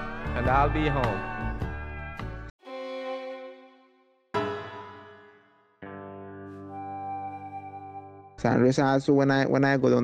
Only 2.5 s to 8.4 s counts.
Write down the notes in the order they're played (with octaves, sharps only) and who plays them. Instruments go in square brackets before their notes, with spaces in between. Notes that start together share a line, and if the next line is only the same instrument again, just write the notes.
[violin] C4 F#4
[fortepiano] G2 G#3 G#4 E5 B5
[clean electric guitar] G2 D3
[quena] G5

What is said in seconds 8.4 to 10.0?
Sanders also when I when I go down